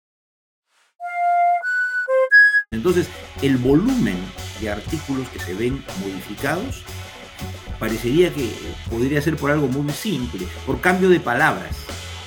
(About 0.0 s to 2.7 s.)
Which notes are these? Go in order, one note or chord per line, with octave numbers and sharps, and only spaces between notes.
F5
F#6
C5
G#6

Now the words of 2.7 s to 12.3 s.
Entonces, el volumen de artículos que se ven modificados parecería que podría ser por algo muy simple, por cambio de palabras.